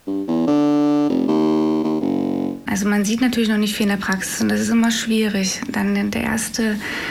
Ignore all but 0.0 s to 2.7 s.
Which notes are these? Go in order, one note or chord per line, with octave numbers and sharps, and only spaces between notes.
G2
E2
D3
F1
D#2
D#2
F#1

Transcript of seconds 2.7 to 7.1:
Also man sieht natürlich noch nicht viel in der Praxis und das ist immer schwierig. Dann der erste